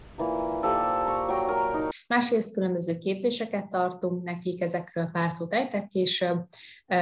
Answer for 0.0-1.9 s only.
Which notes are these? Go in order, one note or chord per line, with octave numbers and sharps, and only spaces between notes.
A#2 E3 A#4
A#2 G4 A4 C5
A#5 C#6
F#3 G5 A#5
A#4
D#4